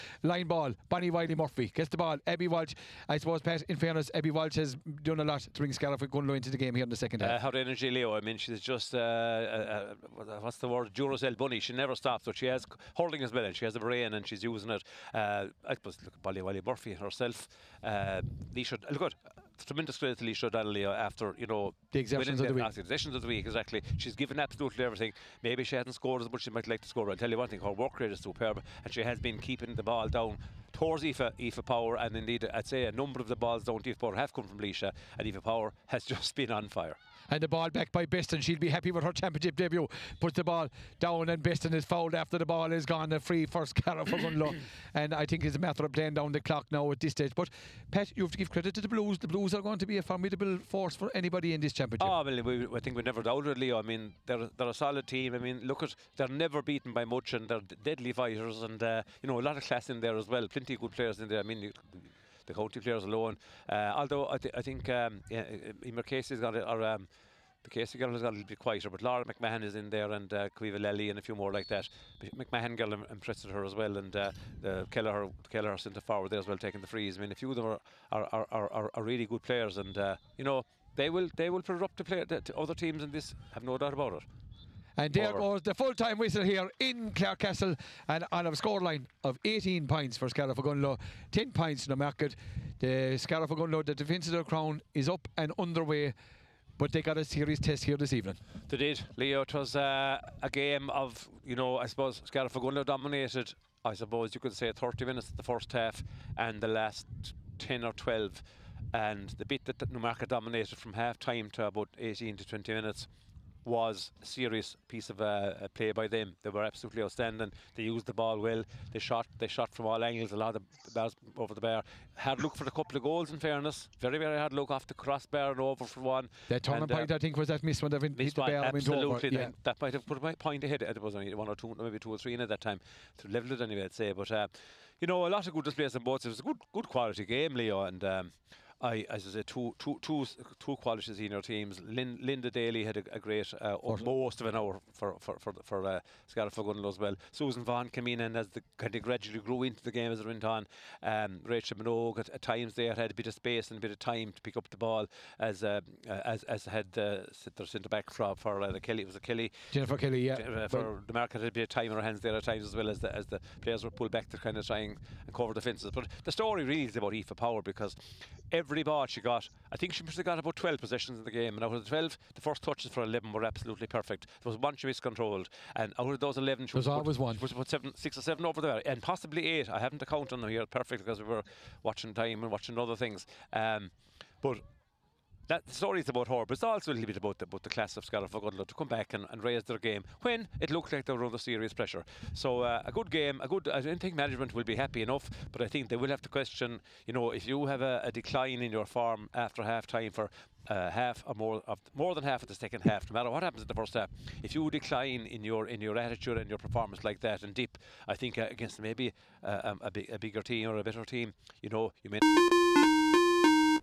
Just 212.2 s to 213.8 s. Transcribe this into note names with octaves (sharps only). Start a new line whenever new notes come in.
D#4
F4
F4
D4
D#4
F4
D#4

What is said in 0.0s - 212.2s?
line ball. Bonnie Wiley Murphy gets the ball. Abby Walsh, I suppose, in fairness, Abby Walsh has done a lot to bring Scariff Gunlow into the game here in the second half. Uh, her energy, Leo. I mean, she's just uh, uh, uh, what's the word? Duracell bunny. She never stops. But she has hurling as well, she has the brain, and she's using it. Uh, I suppose look, at Bonnie Wiley Murphy herself. Uh, Leisha, look, good. Tremendous credit to Leisha O'Donnell, Leo, after you know The winning of the week. after the of the week, exactly. She's given absolutely everything. Maybe she hasn't scored as much as she might like to score. I'll tell you one thing: her work rate is superb, and she has been keeping the ball down towards Aoife, Aoife Power, and indeed, I'd say a number of the balls down to Aoife Power have come from Leisha, and Aoife Power has just been on fire. And the ball back by Beston. She'll be happy with her championship debut. Puts the ball down, and Beston is fouled after the ball is gone. A free first carry for Gunlow. and I think it's a matter of playing down the clock now at this stage. But Pat, you have to give credit to the Blues. The Blues are going to be a formidable force for anybody in this championship. Oh, well, we, I think we never doubted Leo. I mean, they're they're a solid team. I mean, look at they're never beaten by much, and they're deadly fighters, and uh, you know a lot of class in there as well. Plenty of good players in there. I mean. You, the county players alone. Uh, although I, th- I think um, yeah, Emer Casey's got it, or um, the Casey girl has got a little bit quieter, but Laura McMahon is in there, and uh, Caoimhe Lally and a few more like that. McMahon girl im- impressed her as well, and uh, the Kelleher Kelleher centre forward there as well, taking the frees. I mean, a few of them are are, are, are, are, really good players, and uh, you know they will they will put it up to play to other teams in this. Have no doubt about it. And there Over. goes the full time whistle here in Clarecastle and on a scoreline of 18 points for Scariff Gunlow, 10 points in the market. The Scariff Gunlow, the defence of the crown, is up and underway, but they got a serious test here this evening. They did, Leo. It was uh, a game of, you know, I suppose Scariff Gunlow dominated, I suppose you could say 30 minutes of the first half and the last 10 or 12. And the bit that Newmarket dominated from half time to about 18 to 20 minutes was a serious piece of uh, uh, play by them. They were absolutely outstanding. They used the ball well. They shot. They shot from all angles. A lot of balls over the bar. Hard look for a couple of goals. In fairness, very very hard look off the crossbar and over for one. That turning uh, point, I think, was that miss when they hit Missed the bar and went over. absolutely. Yeah. then That might have put a point ahead. It was only one or two, maybe two or three in at that time to level it anyway. I'd say, but uh, you know, a lot of good displays on both. It was a good, good quality game, Leo, and. Um, I, as I say, two, two, two, two quality senior teams. Lin, Linda Daly had a, a great, uh, most of an hour for for for, for uh, Ogonnell as well. Susan Vaughan came in and as the kind of gradually grew into the game as it went on. Um, Rachel Minogue at, at times there had a bit of space and a bit of time to pick up the ball as uh, as as had uh, their centre back for for uh, the Kelly. It was a Kelly Jennifer Kelly, yeah. uh, for the market had a bit of time in her hands there at times as well as the as the players were pulled back to kind of try and, and cover defences. But the story really is about Aoife Power because every ball she got, I think she must have got about 12 possessions in the game, and out of the 12, the first touches for 11 were absolutely perfect. There was one she miscontrolled, and out of those 11, she There's was always one. she was about seven, six or seven over there, and possibly eight. I haven't a count on them here perfectly because we were watching time and watching other things. Um, but that story is about her, but it's also a little bit about the, about the class of Scariff Ogonnell to come back and, and raise their game when it looked like they were under serious pressure. So uh, a good game, a good. I don't think management will be happy enough, but I think they will have to question. You know, if you have a, a decline in your form after half time for uh, half or more of more than half of the second half, no matter what happens in the first half, if you decline in your in your attitude and your performance like that and dip, I think uh, against maybe uh, um, a, big, a bigger team or a better team, you know, you may